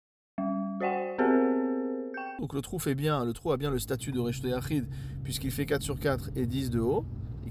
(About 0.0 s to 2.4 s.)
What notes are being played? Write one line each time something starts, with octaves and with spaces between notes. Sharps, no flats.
G3
F#4 C5 D5 F#5 G5
B3 C4 G4 G#4 A#4 C5
G5 G6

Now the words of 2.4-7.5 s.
Donc le trou fait bien, le trou a bien le statut de Reshut Yachid puisqu'il fait 4 sur 4 et 10 de haut et